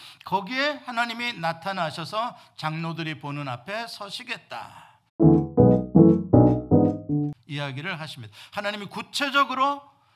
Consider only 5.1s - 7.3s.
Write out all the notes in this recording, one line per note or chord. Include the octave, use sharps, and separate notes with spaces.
E2 D3 A3 E4
B1 B2 G#3 B3
F#2 E3 A3 E4
B1 B2 F#3 B3 D4
G#2 E3 B3 D4
D3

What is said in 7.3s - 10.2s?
이야기를 하십니다. 하나님이 구체적으로